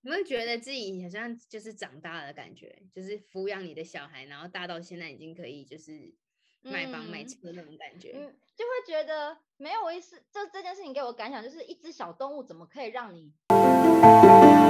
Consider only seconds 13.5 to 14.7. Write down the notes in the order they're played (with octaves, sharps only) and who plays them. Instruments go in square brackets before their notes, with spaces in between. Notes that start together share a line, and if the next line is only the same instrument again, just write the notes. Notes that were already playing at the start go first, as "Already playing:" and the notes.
Already playing: [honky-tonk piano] A2 G3 F4 [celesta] F5 A5
[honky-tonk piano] C4
E4
[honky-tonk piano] A2 [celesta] F5 A5
[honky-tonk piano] G3
[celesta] F5 A5
[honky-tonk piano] D4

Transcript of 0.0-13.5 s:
你会觉得自己好像就是长大了感觉？就是抚养你的小孩，然后大到现在已经可以就是买房买车那种感觉，嗯，就会觉得没有意思。就这件事情给我感想，就是一只小动物怎么可以让你